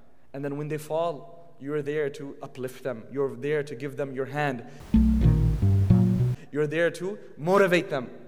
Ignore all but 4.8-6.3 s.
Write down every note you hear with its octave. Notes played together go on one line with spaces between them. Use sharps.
B1 A3
A1 A#2 D#3
G2
A#2 F#3
B2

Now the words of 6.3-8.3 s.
You're there to motivate them.